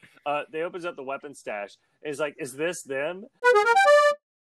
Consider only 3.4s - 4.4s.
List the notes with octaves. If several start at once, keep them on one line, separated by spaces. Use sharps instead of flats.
B4
G#4
A#4
G5
D5